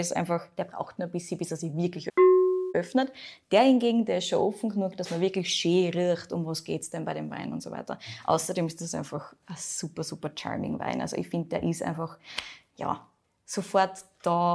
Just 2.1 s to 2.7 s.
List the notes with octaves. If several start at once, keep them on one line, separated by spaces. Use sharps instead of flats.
F#4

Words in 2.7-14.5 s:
öffnet. Der hingegen, der ist schon offen genug, dass man wirklich schön riecht, um was geht's denn bei dem Wein und so weiter. Außerdem ist das einfach ein super, super charming Wein. Also ich finde, der ist einfach, ja, sofort da